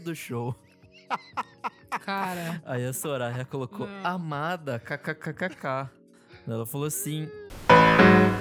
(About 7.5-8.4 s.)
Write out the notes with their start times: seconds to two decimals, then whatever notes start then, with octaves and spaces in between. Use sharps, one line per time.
7.69 A1 B4
7.99 G#2 F#3